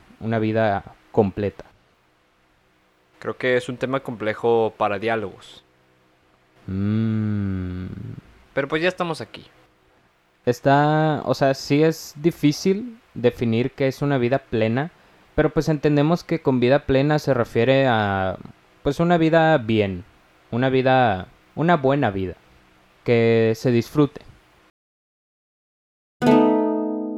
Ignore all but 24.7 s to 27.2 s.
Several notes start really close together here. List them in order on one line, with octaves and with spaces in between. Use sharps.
B3 A3 D#4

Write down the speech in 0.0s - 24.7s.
una vida completa? Creo que es un tema complejo para diálogos. Mm, Pero pues ya estamos aquí. Está, o sea, sí es difícil definir qué es una vida plena, pero pues entendemos que con vida plena se refiere a, pues una vida bien, una vida, una buena vida, que se disfrute,